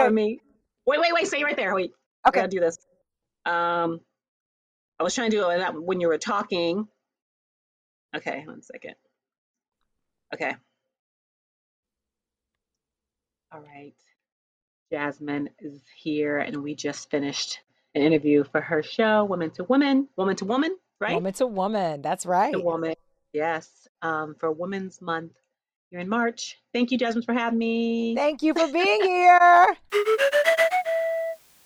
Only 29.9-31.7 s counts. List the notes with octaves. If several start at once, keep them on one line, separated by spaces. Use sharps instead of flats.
G#4
A4
C#5
D5
E5
E5
F#5
E5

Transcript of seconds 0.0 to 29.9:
having me. Wait, wait, wait. Stay right there. Wait. Okay. gotta do this. Um, I was trying to do it when you were talking. Okay, one second. Okay. All right. Jasmine is here, and we just finished an interview for her show, Women to Women, Woman to Woman, right? Woman to woman. That's To right. Woman. Yes. Um, for Women's Month here in March. Thank you, Jasmine, for having me. Thank you for being here.